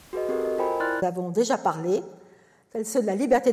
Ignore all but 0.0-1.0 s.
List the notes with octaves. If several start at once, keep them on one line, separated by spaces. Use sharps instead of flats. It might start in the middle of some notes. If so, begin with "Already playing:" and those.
F#4 G#4 B4 D#5
C4 F#4 G4 A4 A#4
D#5
F4 A#4 C5 G5 G#5 B5
E4 D5 C6 F6 F#6 A6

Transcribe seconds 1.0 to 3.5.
avons déjà parlé, tels ceux de la liberté